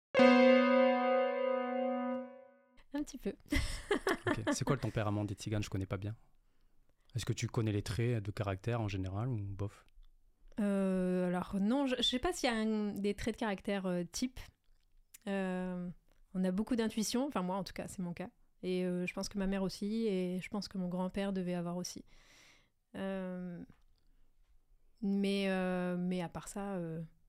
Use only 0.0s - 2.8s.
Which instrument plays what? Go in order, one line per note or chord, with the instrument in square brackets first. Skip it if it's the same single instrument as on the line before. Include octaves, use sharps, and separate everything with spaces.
[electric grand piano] B3 C5 C#5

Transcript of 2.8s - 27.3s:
Un petit peu. C'est quoi le tempérament des tziganes? Je connais pas bien. Est-ce que tu connais les traits de caractère en général ou bof? Euh, alors non, je, je sais pas s'il y a un- des traits de caractère euh, type. Euh, on a beaucoup d'intuition, enfin moi en tout cas, c'est mon cas. Et je pense que ma mère aussi, et je pense que mon grand-père devait avoir aussi. Mais, mais à part ça,